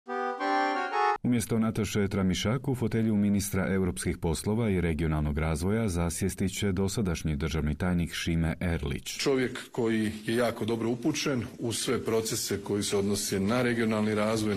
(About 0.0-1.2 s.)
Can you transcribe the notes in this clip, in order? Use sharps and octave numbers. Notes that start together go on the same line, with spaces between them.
B3 G4
C4 D4 G4 G5 C6 C#6
F#4 C#5 G5 F6
F#4 G#4 A4 G#5 A#5 C#6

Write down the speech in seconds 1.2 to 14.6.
Umjesto Nataše Tramišak u fotelju ministra europskih poslova i regionalnog razvoja zasjesti će dosadašnji državni tajnik Šime Erlić. Čovjek koji je jako dobro upućen u sve procese koji se odnose na regionalni razvoj,